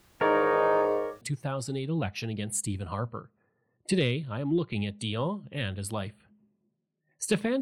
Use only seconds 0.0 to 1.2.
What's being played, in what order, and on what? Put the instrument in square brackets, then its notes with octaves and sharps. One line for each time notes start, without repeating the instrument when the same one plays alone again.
[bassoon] G#2 [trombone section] D#3 E3 D#4 [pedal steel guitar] A#4 C#5 D5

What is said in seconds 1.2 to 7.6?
2008 election against Stephen Harper. Today, I am looking at Dion and his life. Stéphane